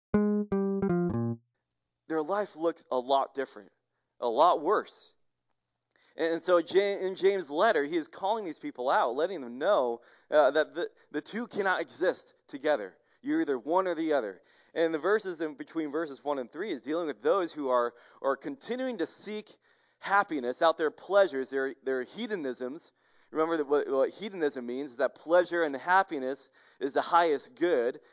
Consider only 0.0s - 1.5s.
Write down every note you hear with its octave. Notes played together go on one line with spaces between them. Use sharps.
G#3
G3
G3
F3
G#2
A#2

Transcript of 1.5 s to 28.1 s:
their life looks a lot different, a lot worse. And so in James' letter, he is calling these people out, letting them know uh, that the, the two cannot exist together. You're either one or the other. And the verses in between verses 1 and 3 is dealing with those who are, are continuing to seek happiness out their pleasures, their, their hedonisms. Remember that what, what hedonism means is that pleasure and happiness is the highest good.